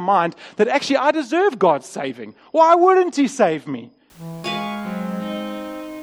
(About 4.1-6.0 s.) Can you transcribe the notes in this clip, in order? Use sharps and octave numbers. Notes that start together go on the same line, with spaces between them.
E3
G#3 B4 F5 G#5 C#6
F#3 C4
D#4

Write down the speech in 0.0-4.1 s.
mind that actually I deserve God's saving. Why wouldn't He save me?